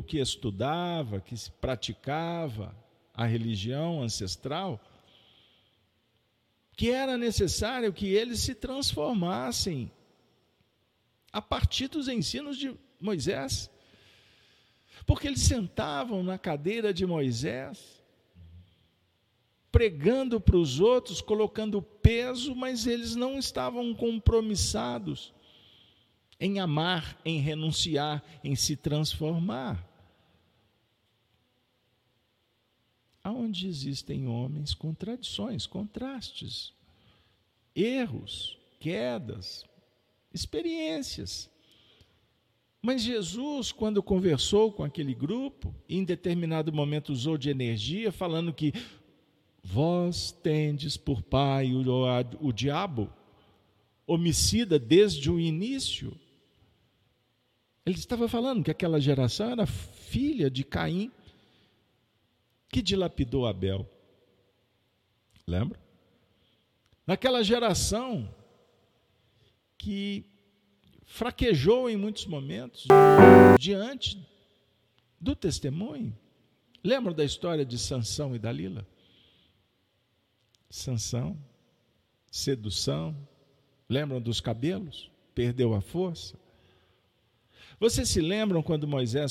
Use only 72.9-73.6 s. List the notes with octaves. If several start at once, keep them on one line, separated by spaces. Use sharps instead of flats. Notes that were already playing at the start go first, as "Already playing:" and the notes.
Already playing: D3 G4
G2 F#3 B3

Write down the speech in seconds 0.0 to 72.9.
que estudava, que praticava a religião ancestral, que era necessário que eles se transformassem a partir dos ensinos de Moisés. Porque eles sentavam na cadeira de Moisés, pregando para os outros, colocando peso, mas eles não estavam compromissados em amar, em renunciar, em se transformar. Aonde existem homens, contradições, contrastes, erros, quedas, experiências. Mas Jesus, quando conversou com aquele grupo, em determinado momento usou de energia, falando que vós tendes por pai o, o diabo, homicida desde o início, ele estava falando que aquela geração era filha de Caim, que dilapidou Abel. Lembra? Naquela geração que fraquejou em muitos momentos